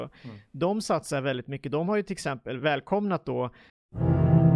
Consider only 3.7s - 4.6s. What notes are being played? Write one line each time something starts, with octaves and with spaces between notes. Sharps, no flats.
A1 F2 C3 D#3 E3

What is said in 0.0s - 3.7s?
Mm. De satsar väldigt mycket. De har ju till exempel välkomnat då